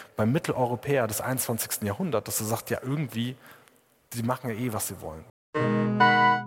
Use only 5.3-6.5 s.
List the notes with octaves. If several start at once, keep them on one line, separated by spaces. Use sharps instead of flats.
B2 D#3 G#3
D#3 F#5 B5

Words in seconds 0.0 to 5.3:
beim Mitteleuropäer des 21. Jahrhunderts, dass er sagt, ja, irgendwie, die machen ja eh, was sie wollen.